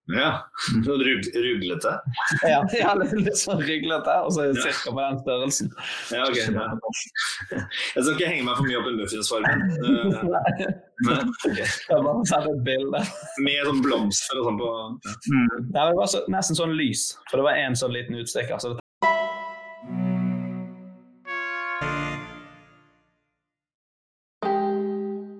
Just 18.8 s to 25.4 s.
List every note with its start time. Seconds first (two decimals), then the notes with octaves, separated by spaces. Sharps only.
19.02 E5 B5
19.84 B2 F#3
21.27 F4 C#5
21.81 A#1 D3 D4 D#5 F5
24.42 G#3 G4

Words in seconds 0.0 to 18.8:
Ja, Sånn rug, ruglete? ja, ja, litt sånn ruglete, og så ja. ca. på den størrelsen. Ja, ok. Ja. Jeg skal ikke henge meg for mye opp i muffinsformen. Nei. Men, okay. Jeg bare sette et bilde. Med sånn blomster og sånn på ja. mm. Det var så, nesten sånn lys, for det var en sånn liten utstikker, så da